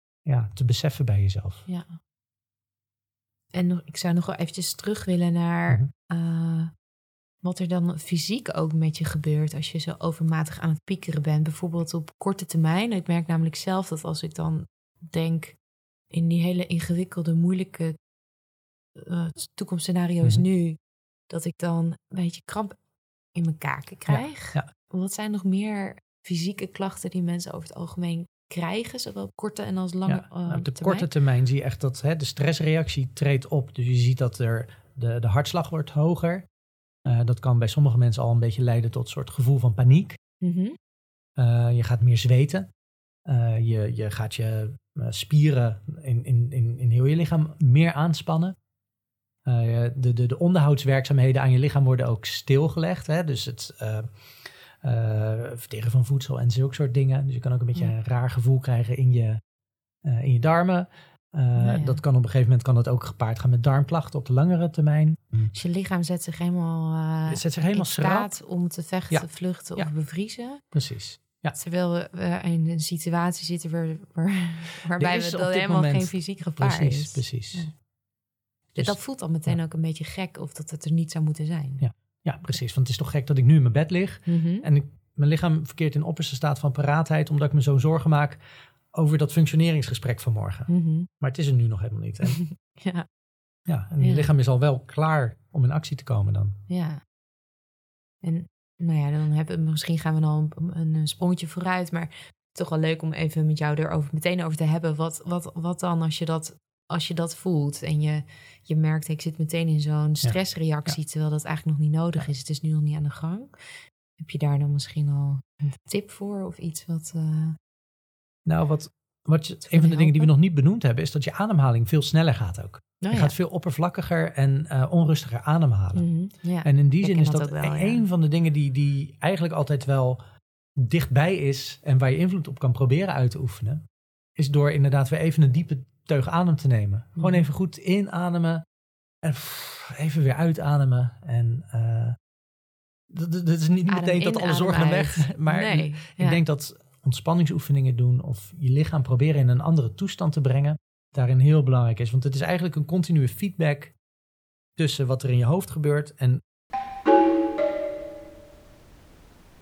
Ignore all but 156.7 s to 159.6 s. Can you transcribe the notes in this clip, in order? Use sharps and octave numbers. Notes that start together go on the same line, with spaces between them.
G5
D#4 E4 F#4 A4 C#5 G#5
D5 D#5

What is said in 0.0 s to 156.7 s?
ja, te beseffen bij jezelf. Ja. En nog, ik zou nog wel eventjes terug willen naar Mhm. eh, wat er dan fysiek ook met je gebeurt als je zo overmatig aan het piekeren bent. Bijvoorbeeld op korte termijn. Ik merk namelijk zelf dat als ik dan denk in die hele ingewikkelde, moeilijke eh, toekomstscenario's Mhm. nu, dat ik dan een beetje kramp in mijn kaken krijg. ja. Wat zijn nog meer fysieke klachten die mensen over het algemeen krijgen, zowel op korte en als lange Ja, eh, nou, op de termijn? korte termijn zie je echt dat hè, de stressreactie treedt op. Dus je ziet dat er de, de hartslag wordt hoger. Eh, dat kan bij sommige mensen al een beetje leiden tot een soort gevoel van paniek. Mhm. Eh, je gaat meer zweten. Je, je gaat je spieren in, in, in, in heel je lichaam meer aanspannen. Eh, de, de, de onderhoudswerkzaamheden aan je lichaam worden ook stilgelegd. Hè? Dus het eh, eh, verteren van voedsel en zulke soort dingen. Dus je kan ook een beetje Ja. een raar gevoel krijgen in je, eh, in je darmen. Eh, ja. Dat kan op een gegeven moment kan dat ook gepaard gaan met darmklachten op de langere termijn. Dus je lichaam zet zich helemaal, eh, Het zet zich helemaal in staat schrap. om te vechten, Ja. vluchten Ja. of bevriezen. Precies. Ja. Terwijl we we in een situatie zitten waar, waar- waarbij we dat helemaal moment- geen fysiek gevaar Precies, is. precies. Ja. Dus- dat voelt dan meteen ook een beetje gek of dat het er niet zou moeten zijn. Ja. Ja, precies. Want het is toch gek dat ik nu in mijn bed lig Mhm. en ik, mijn lichaam verkeert in opperste staat van paraatheid, omdat ik me zo zorgen maak over dat functioneringsgesprek van morgen. Mhm. Maar het is er nu nog helemaal niet. En, Ja, ja, en je Ja. lichaam is al wel klaar om in actie te komen dan. ja. En nou ja, dan hebben we, misschien gaan we dan een, een sprongetje vooruit, maar toch wel leuk om even met jou erover meteen over te hebben. Wat, wat, wat dan als je dat, als je dat voelt en je, je merkt, ik zit meteen in zo'n stressreactie, terwijl dat eigenlijk nog niet nodig is. Het is nu nog niet aan de gang. Heb je daar dan misschien al een tip voor of iets wat... eh, Nou, wat, wat een van de dingen die we nog niet benoemd hebben, is dat je ademhaling veel sneller gaat ook. nou je ja. gaat veel oppervlakkiger en eh, onrustiger ademhalen. Mhm, ja. En in die zin is dat wel, ja. een van de dingen die, die eigenlijk altijd wel dichtbij is en waar je invloed op kan proberen uit te oefenen, is door inderdaad weer even een diepe teug adem te nemen. Gewoon Mhm. even goed inademen en pff, even weer uitademen. En eh, dat, is niet Adem meteen dat alle zorgen weg, maar nee, ik ja. denk dat ontspanningsoefeningen doen of je lichaam proberen in een andere toestand te brengen, daarin heel belangrijk is. Want het is eigenlijk een continue feedback tussen wat er in je hoofd gebeurt en